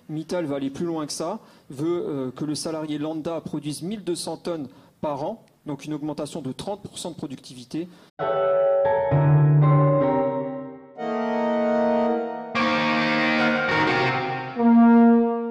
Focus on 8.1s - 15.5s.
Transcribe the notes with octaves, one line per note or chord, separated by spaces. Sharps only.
G4 A4 B4 C#5 E5 F#5
A4 A#4 G#5 A5
D3 E4 F#4 A#4 D#7
D4 G4 C5 C#5 C6
C4 G4 A#4 C#5 G5 A#5
E3 A3 A#3 A#4 D#5 F#5
A#3 D#4 C5 C#6 D6
C5 F#5 F6
A1 D#3 F#4 A#4
C3 C4 F#4 F5
A#3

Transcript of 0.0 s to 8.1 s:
Mittal va aller plus loin que ça, veut euh, que le salarié lambda produise 1200 tonnes par an, donc une augmentation de 30% de productivité.